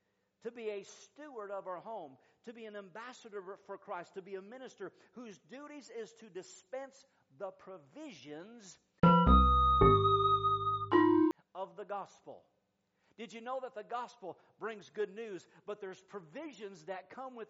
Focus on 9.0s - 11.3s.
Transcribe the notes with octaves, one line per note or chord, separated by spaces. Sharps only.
F3 B4 B5
C2 D#6
G#1 G4
D#4 F4 C6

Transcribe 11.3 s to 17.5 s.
of the gospel. Did you know that the gospel brings good news, but there's provisions that come with